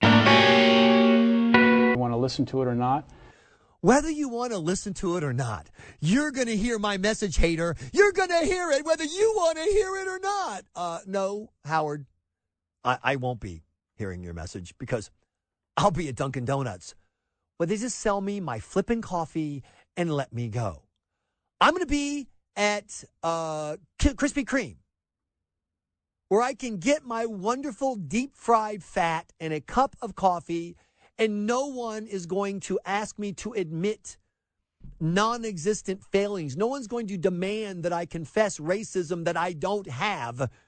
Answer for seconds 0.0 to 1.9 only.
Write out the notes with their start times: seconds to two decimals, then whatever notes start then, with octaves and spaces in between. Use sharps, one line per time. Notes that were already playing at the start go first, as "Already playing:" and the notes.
0.03 A2 A3 A#3 D4
0.26 A#3 F#4 G4 C#5 G#5
1.54 F#4 B4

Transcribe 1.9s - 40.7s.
want to listen to it or not. Whether you want to listen to it or not, you're going to hear my message, hater. You're going to hear it, whether you want to hear it or not. Uh, no, Howard, I, I won't be hearing your message because I'll be at Dunkin' Donuts where they just sell me my flipping coffee and let me go. I'm going to be at uh, Krispy Kreme where I can get my wonderful deep fried fat and a cup of coffee, and no one is going to ask me to admit non existent failings. No one's going to demand that I confess racism that I don't have